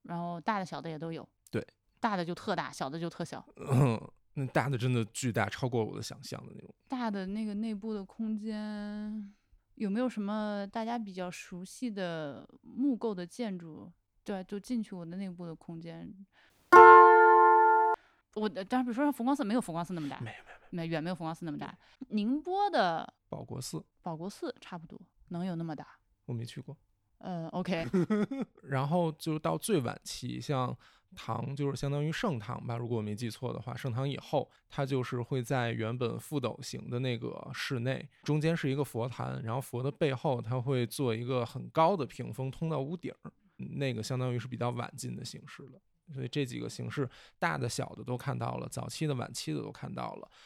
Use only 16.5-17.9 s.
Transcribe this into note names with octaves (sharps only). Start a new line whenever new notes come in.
F4 A4